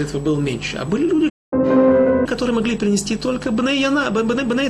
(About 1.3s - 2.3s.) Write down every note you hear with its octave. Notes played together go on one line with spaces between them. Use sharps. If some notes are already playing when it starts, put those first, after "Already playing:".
F2 C3 D#3 G3 C4 C5
C4 C5
B3 B4
B3 B4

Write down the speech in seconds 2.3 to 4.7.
которые могли принести только бней